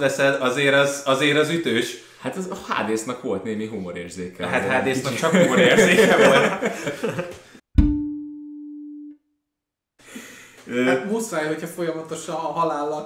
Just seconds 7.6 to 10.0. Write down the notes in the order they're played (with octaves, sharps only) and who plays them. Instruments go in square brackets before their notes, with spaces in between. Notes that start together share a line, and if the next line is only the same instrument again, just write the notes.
[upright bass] D4